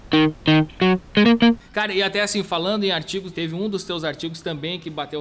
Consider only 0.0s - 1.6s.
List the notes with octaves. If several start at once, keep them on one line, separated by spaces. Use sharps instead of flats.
D#3
D#3
F#3
G#3
A#3
A#3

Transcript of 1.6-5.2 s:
Cara, e até assim, falando em artigos, teve um dos teus artigos também que bateu